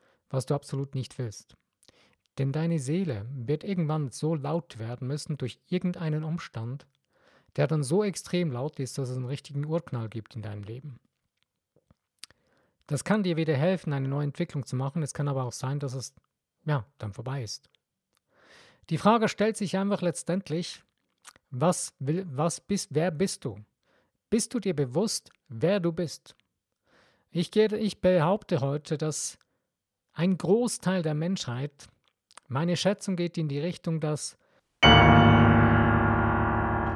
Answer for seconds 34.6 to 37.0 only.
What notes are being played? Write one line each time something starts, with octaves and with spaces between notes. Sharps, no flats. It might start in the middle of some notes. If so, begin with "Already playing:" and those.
D1 G#1 D#2 F5 C#7 F#7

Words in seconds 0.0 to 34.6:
was du absolut nicht willst. Denn deine Seele wird irgendwann so laut werden müssen durch irgendeinen Umstand, der dann so extrem laut ist, dass es einen richtigen Urknall gibt in deinem Leben. Das kann dir wieder helfen, eine neue Entwicklung zu machen. Es kann aber auch sein, dass es ja dann vorbei ist. Die Frage stellt sich einfach letztendlich, was, will, was bist, wer bist du? Bist du dir bewusst, wer du bist? Ich, gehe, ich behaupte heute, dass ein Großteil der Menschheit, meine Schätzung geht in die Richtung, dass